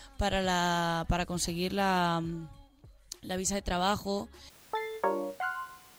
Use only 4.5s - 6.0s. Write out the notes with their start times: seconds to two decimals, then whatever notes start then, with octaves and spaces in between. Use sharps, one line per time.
4.73 A4 A6 C7
5.04 G3 D4 F4 A#4 C#5
5.40 F#5 C6 F6 F#6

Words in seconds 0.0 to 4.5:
para la, para conseguir la, la visa de trabajo,